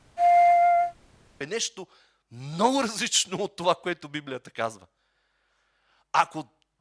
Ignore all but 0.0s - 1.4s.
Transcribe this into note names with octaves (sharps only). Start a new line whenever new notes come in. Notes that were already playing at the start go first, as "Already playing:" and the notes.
F5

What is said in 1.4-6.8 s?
е нещо много различно от това, което Библията казва. Ако